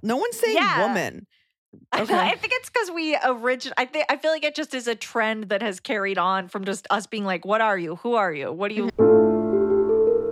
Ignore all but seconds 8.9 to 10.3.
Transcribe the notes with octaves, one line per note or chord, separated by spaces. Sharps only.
A2 A3 D4 F4 A4
G4
G4
A4
A#4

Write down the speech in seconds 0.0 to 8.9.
No one's saying Yeah. woman. Okay. I think it's because we origin. I think I feel like it just is a trend that has carried on from just us being like, "What are you? Who are you? What do you Mhm.